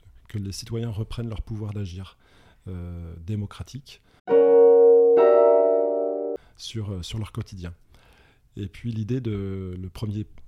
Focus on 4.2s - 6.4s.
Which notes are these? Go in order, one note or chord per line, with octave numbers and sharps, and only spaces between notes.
C#4 A#4 F#5
D4 F#4 G4 E5 A#5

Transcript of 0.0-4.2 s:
que les citoyens reprennent leur pouvoir d'agir démocratique